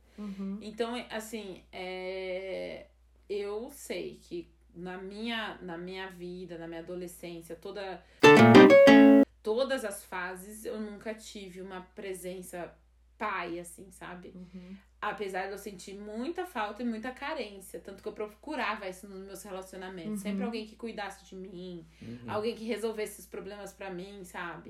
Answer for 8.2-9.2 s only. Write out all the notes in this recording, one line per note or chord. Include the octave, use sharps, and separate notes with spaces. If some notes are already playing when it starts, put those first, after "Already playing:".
D3 A4
A#2 A3
G3 C4 D#4 G4
C#5
A3 C#4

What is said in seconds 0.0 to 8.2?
Uhum. Então, é, assim, é, eu sei que na minha, na minha vida, na minha adolescência, toda,